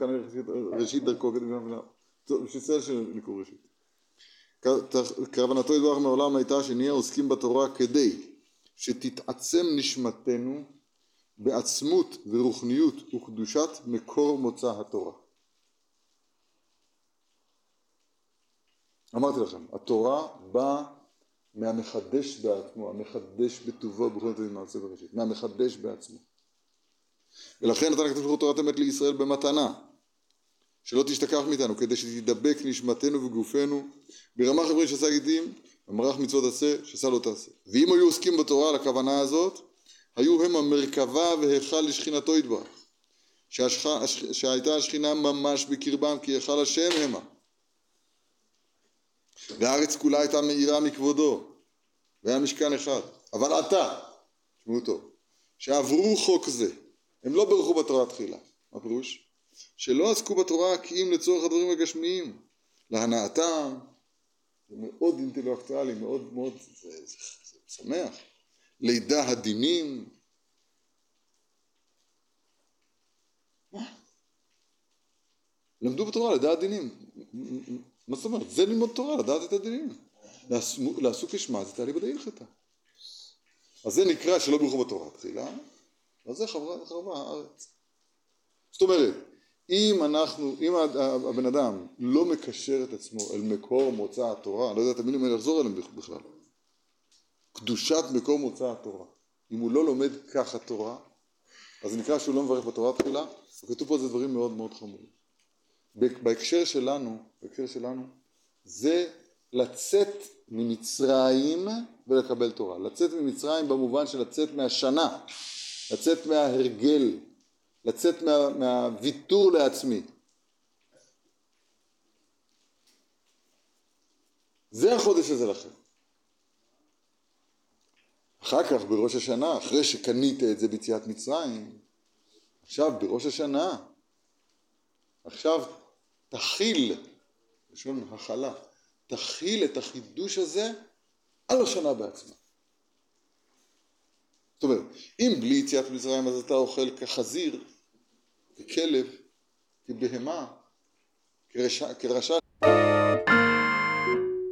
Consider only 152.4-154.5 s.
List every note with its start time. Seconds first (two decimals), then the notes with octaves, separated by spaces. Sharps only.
152.63 G#2 F4 A4 D5 D#5 D#6
153.27 G#1 A#3 C6 F6 A6
154.07 F#4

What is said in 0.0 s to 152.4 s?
כנראה ראשית דרכו במילה, בשביל ישראל שנקראו ראשית. כוונתו ידברך מעולם הייתה שנהיה עוסקים בתורה כדי שתתעצם נשמתנו בעצמות ורוחניות וקדושת מקור מוצא התורה. אמרתי לכם, התורה באה מהמחדש בעצמו, המחדש בטובו בכל זאת מעשה בראשית, מהמחדש בעצמו. ולכן נתן הקדוש ברוך הוא תורת אמת לישראל במתנה, שלא תשתכח מאיתנו, כדי שתדבק נשמתנו וגופנו ברמה חברית שעשה גידים, במערך מצוות עשה, שעשה לא תעשה. ואם היו עוסקים בתורה על הכוונה הזאת, היו הם המרכבה והיכל לשכינתו יתברך, שהייתה השכינה ממש בקרבם, כי היכל השם המה. והארץ כולה הייתה מאירה מכבודו, והיה משכן אחד. אבל עתה, תשמעו טוב, שעברו חוק זה, הם לא ברכו בתורה תחילה. מה פירוש? שלא עסקו בתורה כי אם לצורך הדברים הגשמיים, להנאתם, זה מאוד אינטלקטואלי, מאוד מאוד, זה, זה, זה שמח. לידה הדינים. למדו בתורה לדעת דינים. מה זאת אומרת? זה ללמוד תורה, לדעת את הדינים. לעסוק כשמה זה תעלי הלכתה. אז זה נקרא שלא ברכו בתורה תחילה, אז זה חברה, חברה הארץ. זאת אומרת, אם אנחנו, אם הבן אדם לא מקשר את עצמו אל מקור מוצא התורה, אני לא יודע את המילים האלה לחזור אליהם בכלל, קדושת מקור מוצא התורה, אם הוא לא לומד ככה תורה, אז זה נקרא שהוא לא מברך בתורה תחילה, וכתוב פה איזה דברים מאוד מאוד חמורים. בהקשר שלנו, בהקשר שלנו, זה לצאת ממצרים ולקבל תורה. לצאת ממצרים במובן של לצאת מהשנה, לצאת מההרגל, לצאת מה, מהוויתור לעצמי. זה החודש הזה לכם. אחר כך בראש השנה, אחרי שקנית את זה ביציאת מצרים, עכשיו בראש השנה, עכשיו תכיל, לשון הכלה, תכיל את החידוש הזה על השנה בעצמה. זאת אומרת, אם בלי יציאת מצרים אז אתה אוכל כחזיר, ככלב, כבהמה, כרשע,